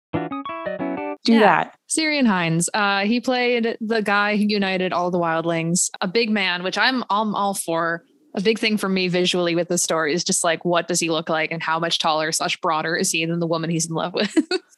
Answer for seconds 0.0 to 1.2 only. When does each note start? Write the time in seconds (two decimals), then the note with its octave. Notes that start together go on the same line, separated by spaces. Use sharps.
0.14 E3 D4 F4 F#4
0.31 C#4 D#6
0.45 E4 C#6
0.66 F#3 D5 D#5
0.79 F#3 B3 C#4 E4
0.97 D4 G4 D5 F#5 A5